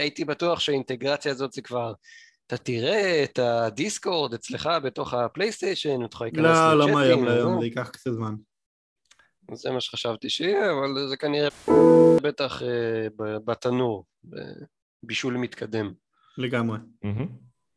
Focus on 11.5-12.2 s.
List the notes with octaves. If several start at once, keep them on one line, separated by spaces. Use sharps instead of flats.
E3 B3 E4 A4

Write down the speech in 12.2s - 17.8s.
בטח אה, בתנור, בישול מתקדם. לגמרי.